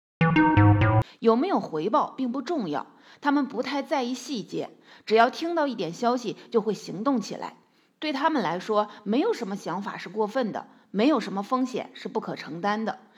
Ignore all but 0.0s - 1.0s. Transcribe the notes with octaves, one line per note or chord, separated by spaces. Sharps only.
E3
D#4
G#2
A2